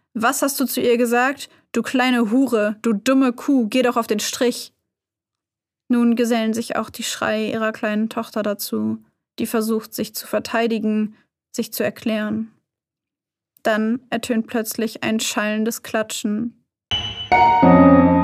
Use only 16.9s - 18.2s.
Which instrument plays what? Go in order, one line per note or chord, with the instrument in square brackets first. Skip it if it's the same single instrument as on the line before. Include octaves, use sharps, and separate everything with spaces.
[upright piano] F#7
F#5 A#5 C#7
[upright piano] F2 [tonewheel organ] C4 C#4 D#5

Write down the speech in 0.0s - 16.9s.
Was hast du zu ihr gesagt? Du kleine Hure, du dumme Kuh, geh doch auf den Strich. Nun gesellen sich auch die Schreie ihrer kleinen Tochter dazu, die versucht, sich zu verteidigen, sich zu erklären. Dann ertönt plötzlich ein schallendes Klatschen